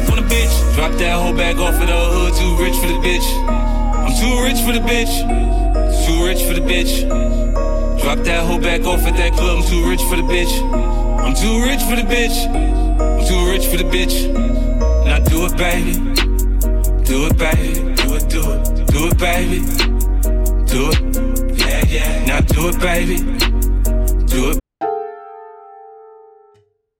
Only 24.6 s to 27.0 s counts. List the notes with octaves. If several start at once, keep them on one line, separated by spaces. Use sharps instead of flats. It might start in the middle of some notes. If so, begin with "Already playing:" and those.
G#4 A4 F5 G5